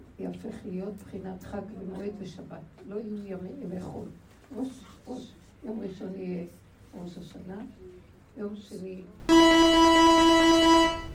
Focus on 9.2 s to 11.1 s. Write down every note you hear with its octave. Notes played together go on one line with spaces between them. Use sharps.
E4 B5